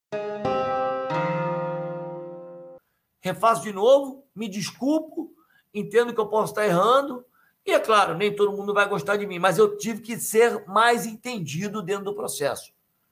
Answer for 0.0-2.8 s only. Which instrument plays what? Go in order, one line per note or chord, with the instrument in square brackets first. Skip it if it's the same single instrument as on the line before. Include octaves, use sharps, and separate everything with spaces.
[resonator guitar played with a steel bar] G#3
[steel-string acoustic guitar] C4 [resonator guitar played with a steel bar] G4
[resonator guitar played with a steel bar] D#3 F3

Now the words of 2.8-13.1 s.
refaço de novo, me desculpo, entendo que eu posso estar errando, e é claro, nem todo mundo vai gostar de mim, mas eu tive que ser mais entendido dentro do processo.